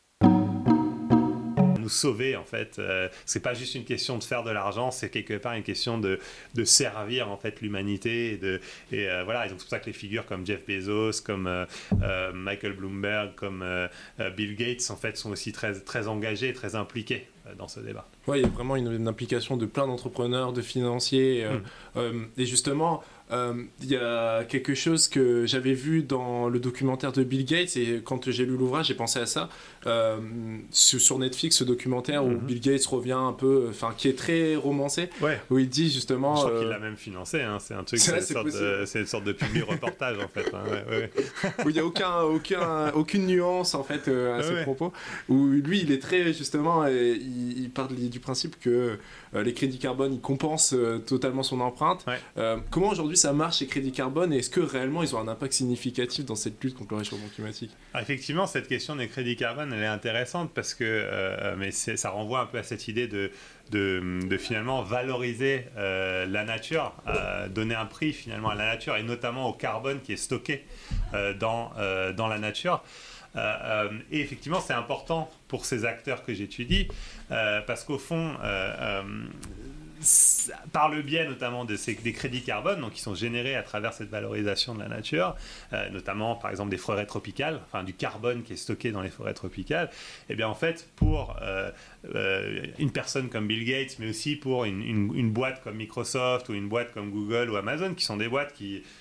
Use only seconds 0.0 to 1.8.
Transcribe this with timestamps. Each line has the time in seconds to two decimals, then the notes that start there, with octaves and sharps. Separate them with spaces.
0.21 G#2 F#3 B3 D#4
0.66 B2 A#3 D#4
1.10 B2 A#3 D#4
1.57 C#3 F#3